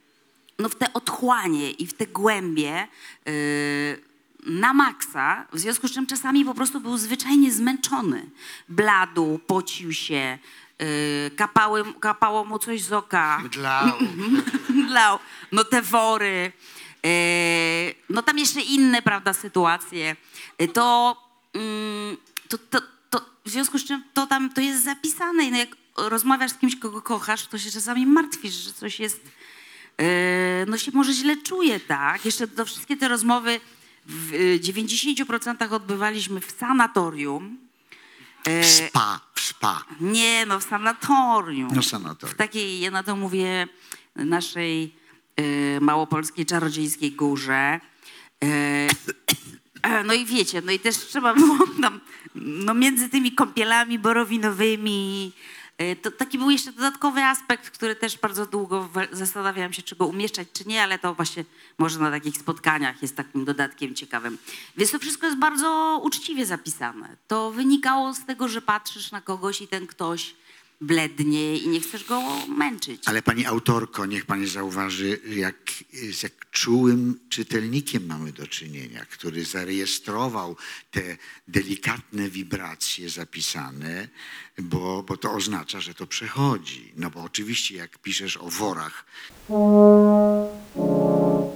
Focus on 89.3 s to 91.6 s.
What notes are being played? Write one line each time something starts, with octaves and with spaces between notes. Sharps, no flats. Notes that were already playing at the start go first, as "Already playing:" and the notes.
G#3
D3 F3 G#3 C#4 D4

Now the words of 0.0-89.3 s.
no w te otchłanie i w te głębie yy, na maksa, w związku z czym czasami po prostu był zwyczajnie zmęczony. Bladł, pocił się, yy, kapały, kapało mu coś z oka. Mdlał. Mdlał. No te wory, no tam jeszcze inne, prawda, sytuacje. Mm, to, to, to w związku z czym to tam, to jest zapisane i no jak rozmawiasz z kimś, kogo kochasz, to się czasami martwisz, że coś jest, yy, no się może źle czuje, tak? Jeszcze to wszystkie te rozmowy w yy, 90% odbywaliśmy w sanatorium. W spa, w spa. Nie, no w sanatorium. No, sanatorium. W takiej, ja na to mówię, naszej małopolskiej czarodziejskiej górze. Y, no i wiecie, no i też trzeba było tam, no między tymi kąpielami borowinowymi, y, to taki był jeszcze dodatkowy aspekt, który też bardzo długo zastanawiałam się, czy go umieszczać, czy nie, ale to właśnie może na takich spotkaniach jest takim dodatkiem ciekawym. Więc to wszystko jest bardzo uczciwie zapisane. To wynikało z tego, że patrzysz na kogoś i ten ktoś blednie i nie chcesz go męczyć. Ale pani autorko, niech pani zauważy, jak, jak czułym czytelnikiem mamy do czynienia, który zarejestrował te delikatne wibracje zapisane, bo, bo to oznacza, że to przechodzi. No bo oczywiście jak piszesz o worach